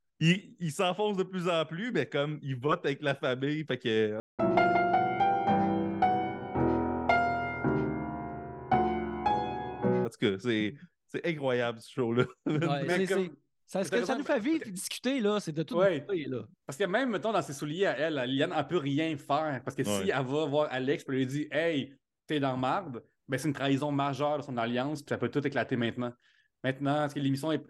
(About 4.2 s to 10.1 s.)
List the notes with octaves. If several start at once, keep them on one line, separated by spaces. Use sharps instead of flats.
C2 A#2 F#3 E5
F5
F5
F#5
G5
A1 G2 E3 G5
F#5
E1 E2 B2
F5
D2 C3 D#3
D2 D3 F3 F#5
G#5
B2 F#3